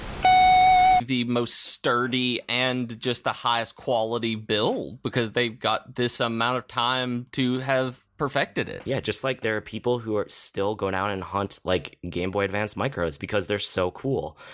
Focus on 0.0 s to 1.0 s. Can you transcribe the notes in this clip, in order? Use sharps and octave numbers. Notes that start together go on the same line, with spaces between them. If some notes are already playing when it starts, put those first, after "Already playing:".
F#5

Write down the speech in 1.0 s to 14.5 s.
the most sturdy and just the highest quality build because they've got this amount of time to have perfected it. Yeah, just like there are people who are still going out and hunt like Game Boy Advance micros because they're so cool.